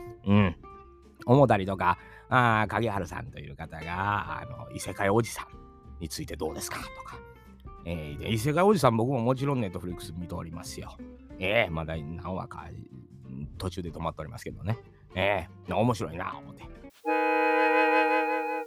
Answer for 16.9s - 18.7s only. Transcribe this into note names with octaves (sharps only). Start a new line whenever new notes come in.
D#4 A#4 B4 G#5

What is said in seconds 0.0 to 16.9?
うん。思ったりとか、あ影原さんという方が、あの、異世界おじさんについてどうですか？とか。えー、異世界おじさん僕ももちろんネットフリックス見ておりますよ。ええー、まだ何話か途中で止まっておりますけどね。えー、面白いな、思って。